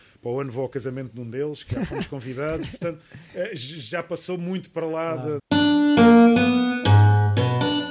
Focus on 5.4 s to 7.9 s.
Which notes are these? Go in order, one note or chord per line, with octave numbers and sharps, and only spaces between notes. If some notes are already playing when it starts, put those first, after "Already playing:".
D4
A#3
B3
G#2
B2
D4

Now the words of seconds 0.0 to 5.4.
para o ano vou ao casamento de um deles, que já fomos convidados. Portanto, eh, já passou muito para lá claro.